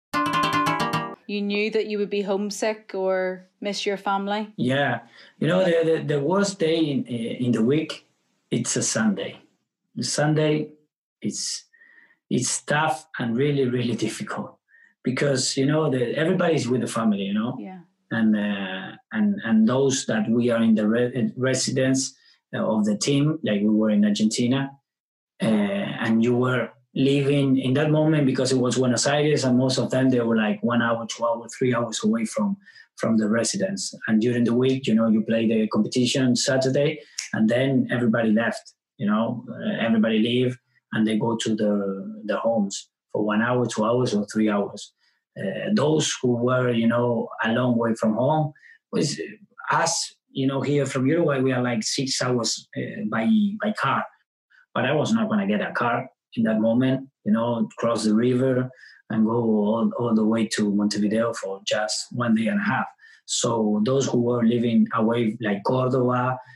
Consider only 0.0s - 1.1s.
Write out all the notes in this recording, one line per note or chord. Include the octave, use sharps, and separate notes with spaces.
D4 F4
E4
D4 F4
E4 G4
D4 F4
C#4 E4
G3 A#3
G3 A#3